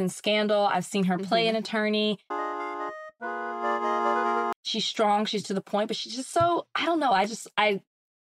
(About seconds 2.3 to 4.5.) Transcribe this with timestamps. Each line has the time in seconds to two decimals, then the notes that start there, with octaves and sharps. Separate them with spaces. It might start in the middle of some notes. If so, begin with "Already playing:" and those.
Already playing: D4 F4 G#4
2.38 D#5
2.59 F5
2.80 D#5
3.21 A#3 F4 G#4 B4
3.63 D5
3.84 D#5
4.05 D5
4.15 B4
4.25 A#4
4.36 A#4